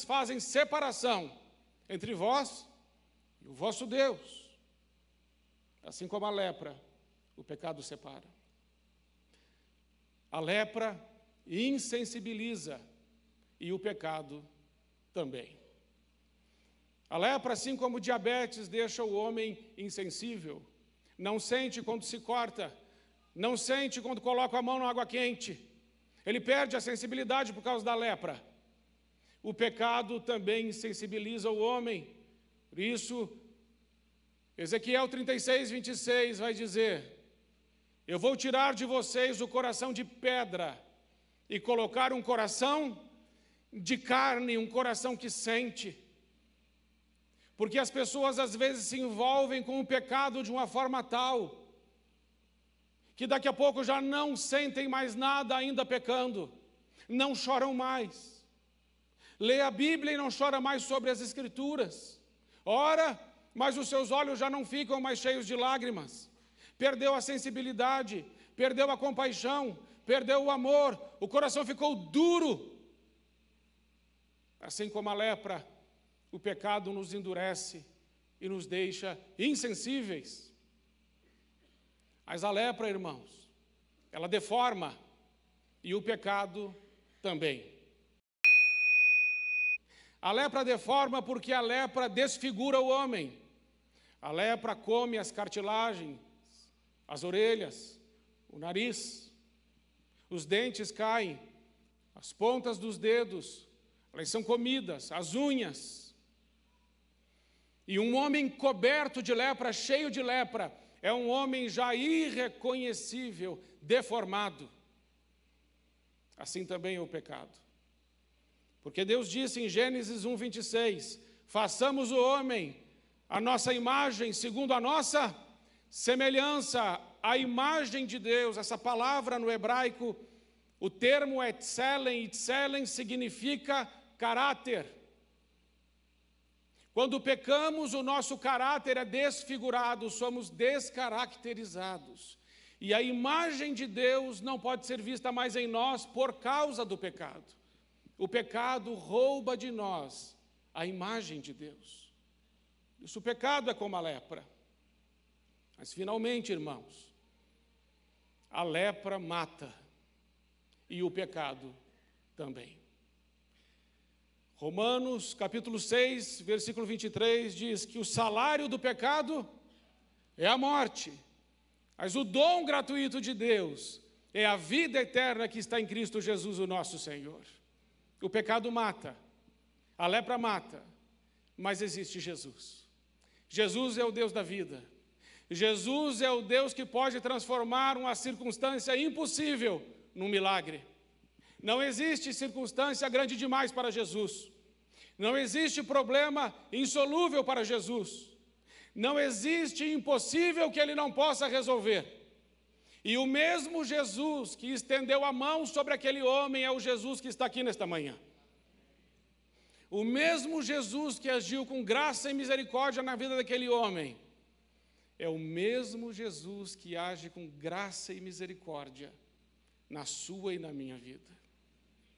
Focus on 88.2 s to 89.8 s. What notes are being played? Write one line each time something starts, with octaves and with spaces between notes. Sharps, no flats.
D#7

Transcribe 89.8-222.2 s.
A lepra deforma porque a lepra desfigura o homem. A lepra come as cartilagens, as orelhas, o nariz, os dentes caem, as pontas dos dedos, elas são comidas, as unhas. E um homem coberto de lepra, cheio de lepra, é um homem já irreconhecível, deformado. Assim também é o pecado. Porque Deus disse em Gênesis 1, 26: façamos o homem a nossa imagem, segundo a nossa semelhança, a imagem de Deus. Essa palavra no hebraico o termo etzelen, etzelen significa caráter. Quando pecamos, o nosso caráter é desfigurado, somos descaracterizados. E a imagem de Deus não pode ser vista mais em nós por causa do pecado. O pecado rouba de nós a imagem de Deus. Isso o pecado é como a lepra. Mas finalmente, irmãos, a lepra mata e o pecado também. Romanos capítulo 6, versículo 23 diz que o salário do pecado é a morte, mas o dom gratuito de Deus é a vida eterna que está em Cristo Jesus, o nosso Senhor. O pecado mata, a lepra mata, mas existe Jesus. Jesus é o Deus da vida. Jesus é o Deus que pode transformar uma circunstância impossível num milagre. Não existe circunstância grande demais para Jesus. Não existe problema insolúvel para Jesus. Não existe impossível que ele não possa resolver. E o mesmo Jesus que estendeu a mão sobre aquele homem é o Jesus que está aqui nesta manhã. O mesmo Jesus que agiu com graça e misericórdia na vida daquele homem é o mesmo Jesus que age com graça e misericórdia na sua e na minha vida.